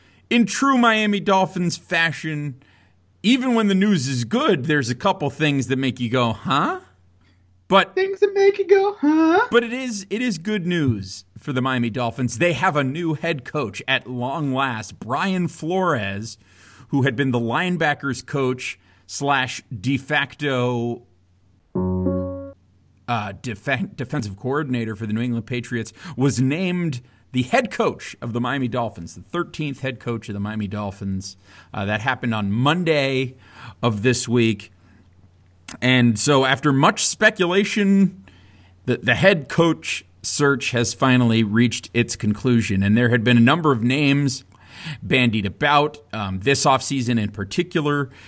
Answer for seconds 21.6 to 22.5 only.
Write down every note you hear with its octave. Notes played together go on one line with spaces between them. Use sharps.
F#2
C#4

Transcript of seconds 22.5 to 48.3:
uh, def- defensive coordinator for the New England Patriots, was named the head coach of the Miami Dolphins, the 13th head coach of the Miami Dolphins. Uh, that happened on Monday of this week. And so, after much speculation, the, the head coach search has finally reached its conclusion. And there had been a number of names bandied about. Um, this offseason in particular,